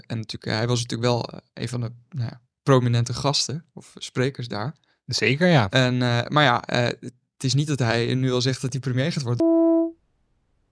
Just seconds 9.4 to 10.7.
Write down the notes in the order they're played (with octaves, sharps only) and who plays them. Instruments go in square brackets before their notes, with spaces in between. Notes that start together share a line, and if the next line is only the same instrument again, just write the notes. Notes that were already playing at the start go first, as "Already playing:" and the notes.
Already playing: [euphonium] E4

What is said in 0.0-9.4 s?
En natuurlijk, hij was natuurlijk wel een van de nou ja, prominente gasten of sprekers daar. Zeker, ja. En, maar ja, het is niet dat hij nu al zegt dat hij premier gaat worden.